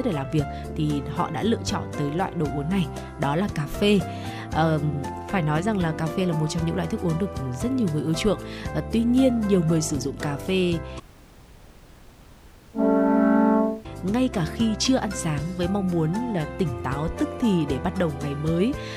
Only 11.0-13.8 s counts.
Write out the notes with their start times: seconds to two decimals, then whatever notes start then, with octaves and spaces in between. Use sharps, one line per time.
12.77 G3 A3 C#4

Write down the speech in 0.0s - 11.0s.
để làm việc thì họ đã lựa chọn tới loại đồ uống này đó là cà phê uh, phải nói rằng là cà phê là một trong những loại thức uống được rất nhiều người ưa chuộng. Uh, tuy nhiên nhiều người sử dụng cà phê